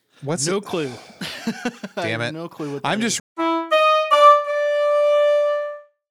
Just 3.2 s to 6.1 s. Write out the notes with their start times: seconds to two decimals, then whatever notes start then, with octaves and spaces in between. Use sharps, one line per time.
3.38 E4
3.72 D#5
4.11 D5
4.46 D5